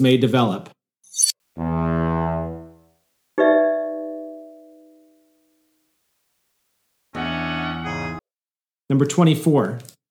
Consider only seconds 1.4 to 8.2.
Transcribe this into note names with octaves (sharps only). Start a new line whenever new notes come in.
E2
D#4 G4 B4 D5 E5
E2 C#4 D4 D#5 E5 F#5
G#2 C#3 G#4